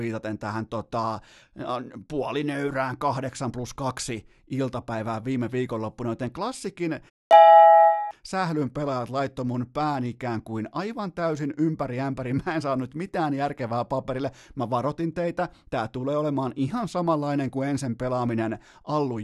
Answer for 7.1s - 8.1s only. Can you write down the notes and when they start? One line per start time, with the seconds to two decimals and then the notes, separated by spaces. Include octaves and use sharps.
7.31 E5 G#5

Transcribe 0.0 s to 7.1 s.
viitaten tähän tota, puolinöyrään kahdeksan plus kaksi iltapäivää viime viikonloppuna, joten klassikin